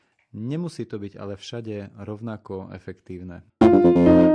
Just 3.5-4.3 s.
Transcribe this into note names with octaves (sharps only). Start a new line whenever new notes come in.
A2 F4
G2
F2
F2
D#4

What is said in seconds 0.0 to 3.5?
Nemusí to byť ale všade rovnako efektívne.